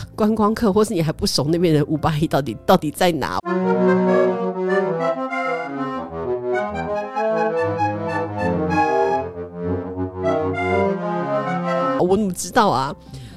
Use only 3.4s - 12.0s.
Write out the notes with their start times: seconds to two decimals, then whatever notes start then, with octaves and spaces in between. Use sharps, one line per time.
3.45 F#3 F4
3.61 B2 A#4
3.76 F#3
3.86 C5
3.92 B2
4.06 A#3 C#5
4.22 F#3
4.38 F#3
4.53 F#3
4.68 G3 D5
4.84 E3
4.99 C4 E5
5.15 C4
5.30 C4 F5
5.45 E3
5.62 C#3
5.76 C4
5.92 E2
6.07 E2
6.23 B2
6.37 B2
6.53 G#3 F#5
6.69 E2 G5
6.85 G#3
6.95 G#5
7.00 C4
7.15 A3 G#5
7.30 E3
7.36 G#5
7.46 E3
7.56 A5
7.61 G#2
7.76 G#2 G#5
7.92 E3
8.07 G#2 A5
8.23 G#2
8.38 F2 A5
8.53 D#3
8.69 D#3 G#5
8.84 C3
9.00 F2
9.15 F2
9.31 F2
9.46 F2
9.62 F#2
9.77 F#2
9.92 F#2
10.07 F#2
10.23 D#3 E5
10.38 F#2
10.53 F#2 F5
10.69 G3
10.84 F3
11.00 G#3
11.15 C#3
11.31 C4
11.46 F3 F#5
11.61 C4
11.67 E5
11.76 C#3